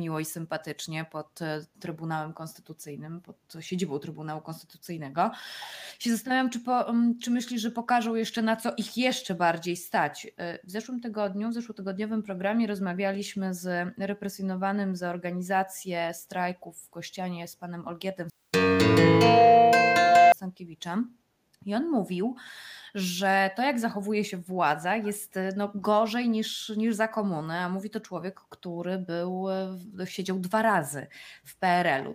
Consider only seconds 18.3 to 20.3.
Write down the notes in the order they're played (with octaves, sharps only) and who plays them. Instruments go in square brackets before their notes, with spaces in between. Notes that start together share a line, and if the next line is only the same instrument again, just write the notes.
[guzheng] F#2
A2
E3
A#3
C5
F4
C5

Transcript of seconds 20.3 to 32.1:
Stankiewiczem. I on mówił, że to, jak zachowuje się władza, jest no, gorzej niż, niż za komuny, a mówi to człowiek, który był, siedział dwa razy w PRL-u,